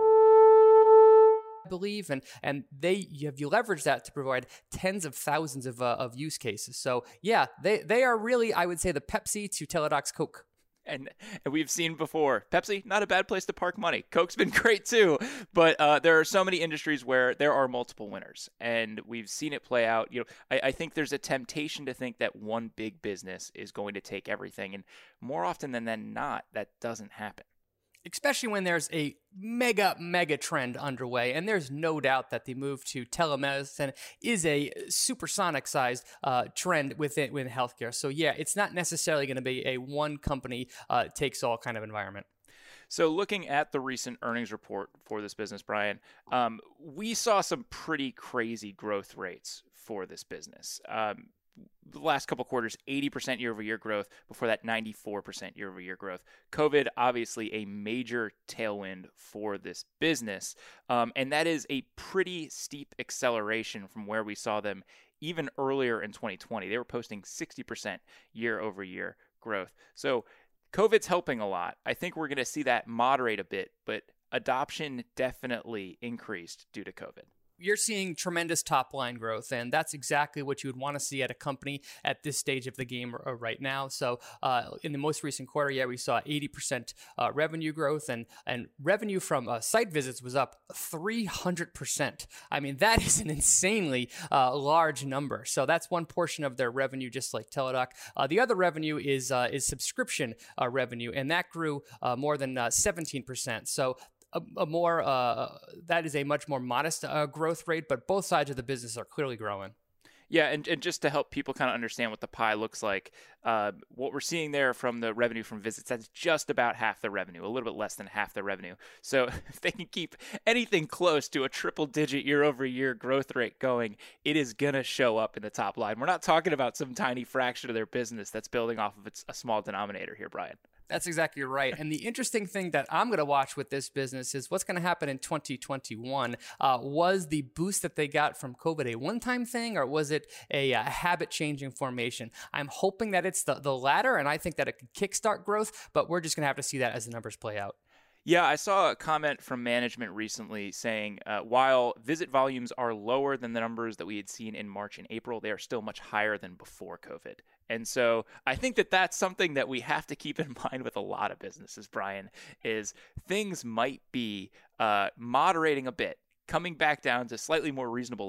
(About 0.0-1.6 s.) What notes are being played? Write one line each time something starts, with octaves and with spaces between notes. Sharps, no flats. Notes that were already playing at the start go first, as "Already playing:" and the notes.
Already playing: A4
A4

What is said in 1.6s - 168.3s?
believe, and and they have you leverage that to provide tens of thousands of of use cases. So yeah, they they are really I would say the Pepsi to Teladoc's Coke and, we've seen before Pepsi, not a bad place to park money. Coke's been great too, but uh, there are so many industries where there are multiple winners, and we've seen it play out. You know, I, I think there's a temptation to think that one big business is going to take everything, and more often than not, that doesn't happen especially when there's a mega, mega trend underway. And there's no doubt that the move to telemedicine is a supersonic sized uh, trend within, within healthcare. So, yeah, it's not necessarily going to be a one company uh, takes all kind of environment. So, looking at the recent earnings report for this business, Brian, um, we saw some pretty crazy growth rates for this business. Um, the last couple quarters 80% year over year growth before that 94% year over year growth. Covid obviously a major tailwind for this business um, and that is a pretty steep acceleration from where we saw them even earlier in 2020 they were posting 60% year over year growth. So covid's helping a lot. I think we're going to see that moderate a bit but adoption definitely increased due to covid you're seeing tremendous top line growth, and that's exactly what you would want to see at a company at this stage of the game uh, right now. So, uh, in the most recent quarter, yeah, we saw 80% uh, revenue growth, and and revenue from uh, site visits was up 300%. I mean, that is an insanely uh, large number. So that's one portion of their revenue, just like Teladoc. Uh, the other revenue is is subscription revenue, and that grew more than 17%. So a, a more uh, that is a much more modest uh, growth rate, but both sides of the business are clearly growing. Yeah, and, and just to help people kind of understand what the pie looks like, uh, what we're seeing there from the revenue from visits, that's just about half the revenue, a little bit less than half the revenue. So if they can keep anything close to a triple digit year over year growth rate going, it is going to show up in the top line. We're not talking about some tiny fraction of their business that's building off of a small denominator here, Brian. That's exactly right. And the interesting thing that I'm going to watch with this business is what's going to happen in 2021. Uh, was the boost that they got from COVID a one time thing, or was it a, a habit changing formation? I'm hoping that it's the, the latter, and I think that it could kickstart growth, but we're just going to have to see that as the numbers play out. Yeah, I saw a comment from management recently saying uh, while visit volumes are lower than the numbers that we had seen in March and April, they are still much higher than before COVID. And so I think that that's something that we have to keep in mind with a lot of businesses, Brian, is things might be uh, moderating a bit, coming back down to slightly more reasonable